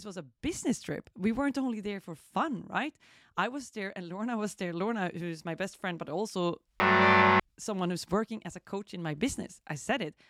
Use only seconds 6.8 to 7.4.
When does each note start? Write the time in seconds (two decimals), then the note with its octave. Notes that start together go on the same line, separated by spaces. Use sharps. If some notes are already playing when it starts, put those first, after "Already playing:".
Already playing: G2 F#3 A3
7.00 D5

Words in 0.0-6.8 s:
was a business trip, we weren't only there for fun, right? I was there and Lorna was there. Lorna, who's my best friend, but also